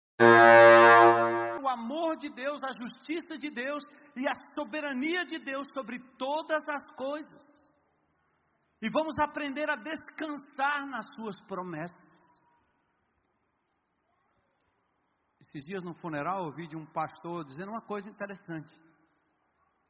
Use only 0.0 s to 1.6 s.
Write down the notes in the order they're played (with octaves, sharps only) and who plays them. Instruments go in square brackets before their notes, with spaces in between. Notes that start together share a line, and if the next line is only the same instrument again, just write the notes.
[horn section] A#2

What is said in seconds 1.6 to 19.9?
o amor de Deus, a justiça de Deus e a soberania de Deus sobre todas as coisas. E vamos aprender a descansar nas Suas promessas. Esses dias no funeral ouvi de um pastor dizendo uma coisa interessante.